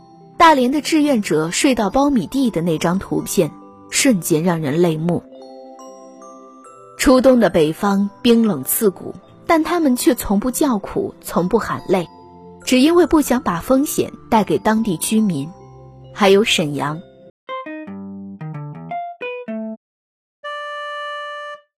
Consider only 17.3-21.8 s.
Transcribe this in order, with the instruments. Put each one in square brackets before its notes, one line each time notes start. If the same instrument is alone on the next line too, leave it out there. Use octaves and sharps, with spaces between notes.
[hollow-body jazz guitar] C5
D#4
G2
D#3
D3
E2
F5
B4
A3
[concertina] D5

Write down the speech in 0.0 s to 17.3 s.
大连的志愿者睡到苞米地的那张图片，瞬间让人泪目。初冬的北方冰冷刺骨，但他们却从不叫苦，从不喊累。只因为不想把风险带给当地居民，还有沈阳，